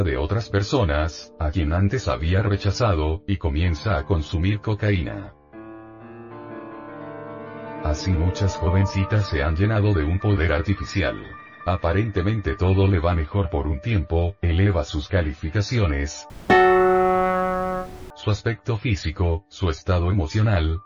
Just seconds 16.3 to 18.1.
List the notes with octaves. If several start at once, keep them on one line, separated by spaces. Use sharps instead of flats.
F#3 F#4 A4